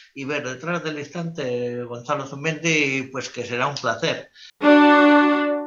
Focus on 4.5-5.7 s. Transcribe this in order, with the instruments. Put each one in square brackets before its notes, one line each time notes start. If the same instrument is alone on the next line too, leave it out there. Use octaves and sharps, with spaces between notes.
[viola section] D4 F#4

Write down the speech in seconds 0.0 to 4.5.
y ver detrás del instante Gonzalo Zumendi, pues que será un placer.